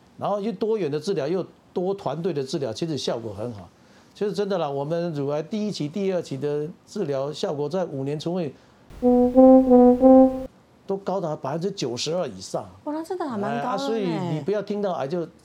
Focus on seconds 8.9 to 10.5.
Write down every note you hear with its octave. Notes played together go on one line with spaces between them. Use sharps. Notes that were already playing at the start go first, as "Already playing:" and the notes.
B3
C4
B3
C4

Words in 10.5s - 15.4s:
都高达百分之九十二以上。哇，那真的还蛮高的。啊，所以你不要听到癌就